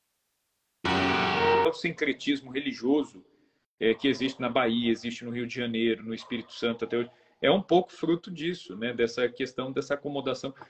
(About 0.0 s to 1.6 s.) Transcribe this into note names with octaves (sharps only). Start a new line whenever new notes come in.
F#2 F#4 G4
A#4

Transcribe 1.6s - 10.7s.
o sincretismo religioso é, que existe na Bahia, existe no Rio de Janeiro, no Espírito Santo até hoje, é um pouco fruto disso, né? dessa questão dessa acomodação,